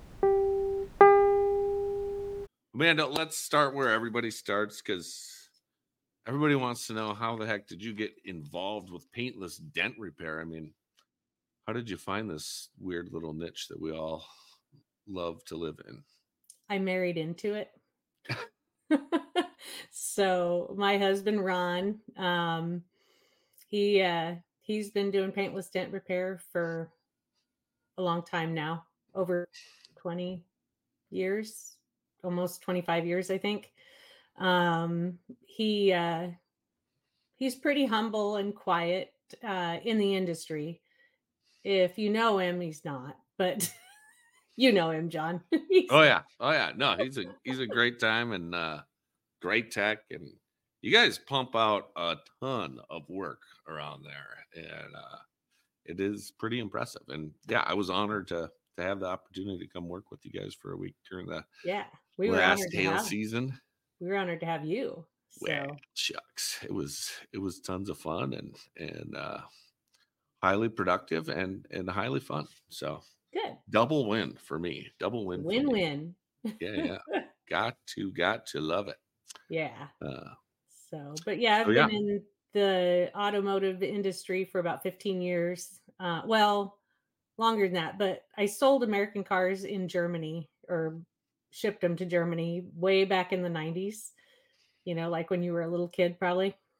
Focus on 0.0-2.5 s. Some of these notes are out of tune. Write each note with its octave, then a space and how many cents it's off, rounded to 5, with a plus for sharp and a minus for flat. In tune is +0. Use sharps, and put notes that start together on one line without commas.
G4 +0
G4 +40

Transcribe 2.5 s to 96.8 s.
amanda let's start where everybody starts because everybody wants to know how the heck did you get involved with paintless dent repair? I mean, how did you find this weird little niche that we all love to live in? I married into it. so my husband Ron, um, he uh, he's been doing paintless dent repair for a long time now, over 20 years, almost 25 years, I think. Um, he uh, he's pretty humble and quiet uh, in the industry. If you know him, he's not, but you know him, John. oh yeah, oh yeah. No, he's a he's a great time and uh, great tech, and you guys pump out a ton of work around there, and uh, it is pretty impressive. And yeah, I was honored to to have the opportunity to come work with you guys for a week during the yeah we last hail season we were honored to have you. So. Well, shucks, it was it was tons of fun and and uh, highly productive and and highly fun. So good, double win for me. Double win. Win win. Yeah, yeah. got to got to love it. Yeah. Uh, so, but yeah, I've so, been yeah. in the automotive industry for about 15 years. Uh, well, longer than that, but I sold American cars in Germany or shipped them to Germany way back in the 90s, you know, like when you were a little kid, probably.